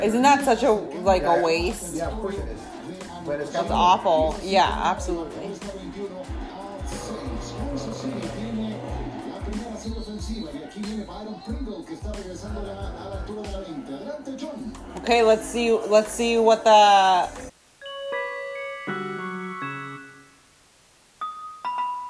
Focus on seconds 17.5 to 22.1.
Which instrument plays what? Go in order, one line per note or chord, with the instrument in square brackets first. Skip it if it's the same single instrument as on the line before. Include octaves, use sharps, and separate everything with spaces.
[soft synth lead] C#5 [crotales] G#6 F#7
[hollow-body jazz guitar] B4 [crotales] D6 G#6 B6
[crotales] C#7
[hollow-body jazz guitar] D3 G3 F#4 [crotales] E6 F#6 B6
[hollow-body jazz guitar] F#3 [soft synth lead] C#6
[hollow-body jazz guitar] C#3 [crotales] G#6 E7
[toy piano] D#6
B5
B5